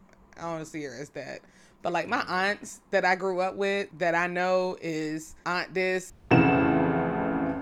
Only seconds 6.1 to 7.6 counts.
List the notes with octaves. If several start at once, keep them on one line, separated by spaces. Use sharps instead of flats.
A1 F2 A2 C#3 F#5 E7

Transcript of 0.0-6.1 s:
I don't see her as that. But like my aunts that I grew up with, that I know is aunt this